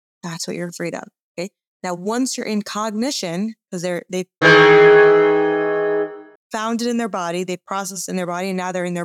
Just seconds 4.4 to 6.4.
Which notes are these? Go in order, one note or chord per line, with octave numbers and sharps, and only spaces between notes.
D#3 E3 G#3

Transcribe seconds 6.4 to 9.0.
found it in their body, they processed in their body, and now they're in their